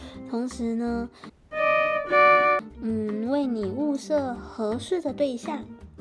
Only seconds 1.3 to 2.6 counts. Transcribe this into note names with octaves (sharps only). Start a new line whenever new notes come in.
D5 D#5
F#4 D5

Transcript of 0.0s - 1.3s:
同时呢，